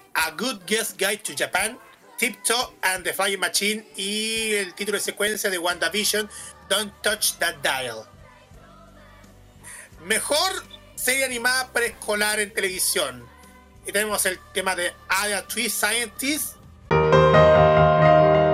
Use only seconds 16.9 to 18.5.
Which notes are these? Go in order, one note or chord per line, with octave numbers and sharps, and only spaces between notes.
D#2 A#4
D#2 C5
D#2 D#5
D#2 F5
D#2 F5
D#3 D#5
F5
G3
F5